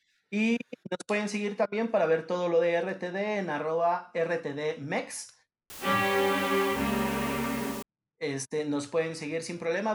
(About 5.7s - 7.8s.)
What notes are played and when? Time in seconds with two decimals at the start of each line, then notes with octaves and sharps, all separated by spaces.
5.81 G2 G3 C#4 G4
6.74 C#2 C#3 G3 A#3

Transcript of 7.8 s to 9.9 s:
Este, nos pueden seguir sin problema.